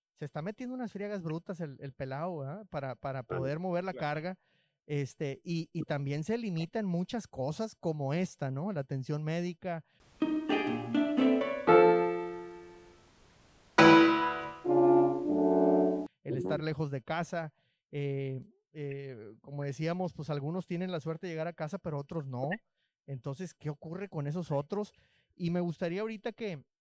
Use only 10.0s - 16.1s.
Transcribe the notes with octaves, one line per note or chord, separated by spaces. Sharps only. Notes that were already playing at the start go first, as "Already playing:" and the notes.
D#4
D4 G4 G#4 D#5 G5
A#2
D4 E5
B3 C4 A4 C5 D5 E5
B4 C#5 D5
F3 A4
D2 E4 B4 F#6
C#3 D4 F4
F#2 A3 D4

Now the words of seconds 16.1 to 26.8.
el estar lejos de casa. Eh, eh, como decíamos, pues algunos tienen la suerte de llegar a casa, pero otros no. Entonces, ¿qué ocurre con esos otros? Y me gustaría ahorita que,